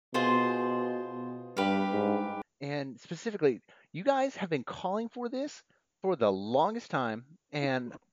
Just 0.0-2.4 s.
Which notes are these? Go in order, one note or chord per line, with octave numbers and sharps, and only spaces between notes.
B2 F4 G#4 C5
G2 G4 B4 F5
G#2